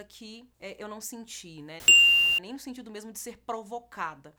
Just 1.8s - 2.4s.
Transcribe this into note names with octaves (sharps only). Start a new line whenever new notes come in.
F7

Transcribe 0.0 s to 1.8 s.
aqui, é, eu não senti, né?